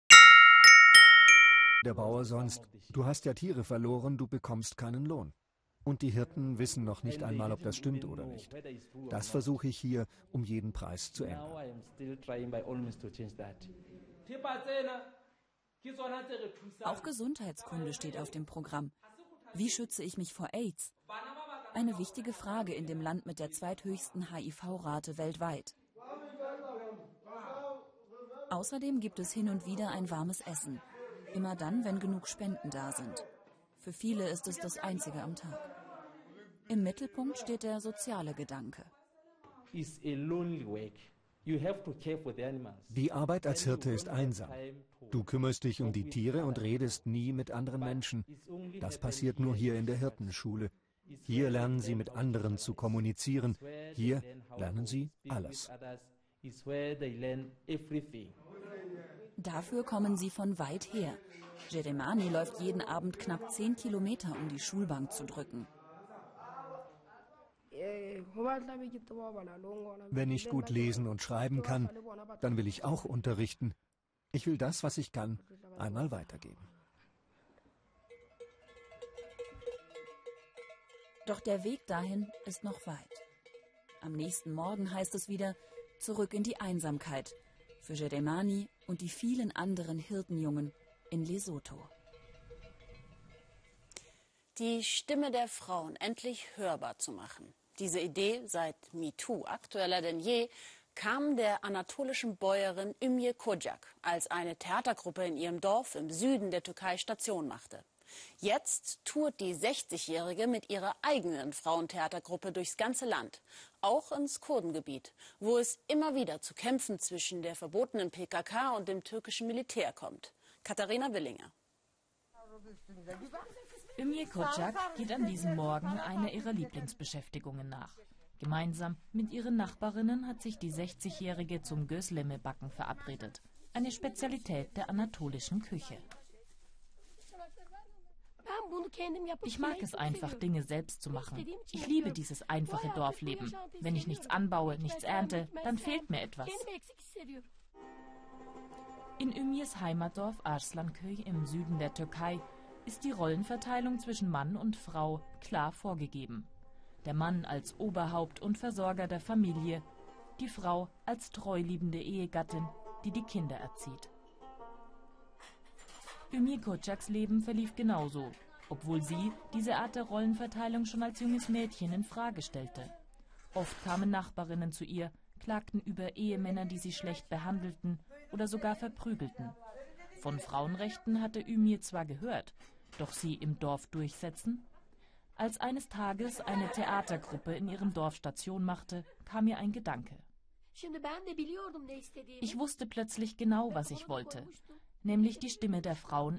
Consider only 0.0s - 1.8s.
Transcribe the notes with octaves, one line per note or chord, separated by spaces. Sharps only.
E6 F6 A#6 C7 C#7 F7
A#6 C#7
A#6 G7
D7